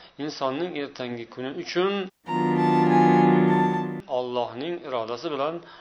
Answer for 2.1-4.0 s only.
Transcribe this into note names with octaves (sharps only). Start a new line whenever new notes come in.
D#3 F#3 B3 D4 F4 A#5
A5
G#5
A5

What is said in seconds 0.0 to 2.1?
insonning ertangi kuni uchun